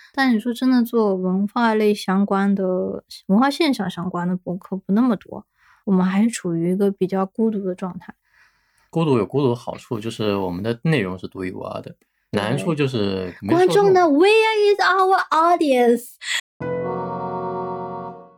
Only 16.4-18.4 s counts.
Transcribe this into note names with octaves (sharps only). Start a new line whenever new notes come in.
F1 B4
F#3 A#3 F#4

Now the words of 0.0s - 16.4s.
但你说真的做文化类相关的、文化现象相关的播客不那么多，我们还是处于一个比较孤独的状态。孤独有孤独的好处，就是我们的内容是独一无二的。难处就是观众呢，Where is our audience？